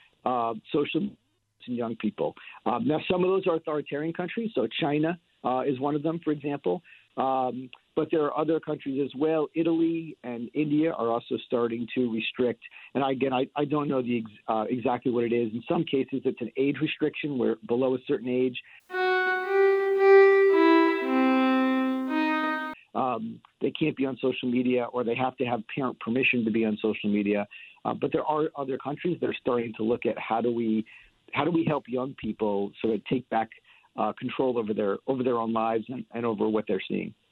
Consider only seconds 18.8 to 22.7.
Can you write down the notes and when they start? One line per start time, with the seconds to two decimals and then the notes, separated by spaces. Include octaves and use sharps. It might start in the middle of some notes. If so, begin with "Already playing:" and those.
18.91 F#4
19.44 G4
19.97 G4
20.51 E4
21.04 C4
22.09 D#4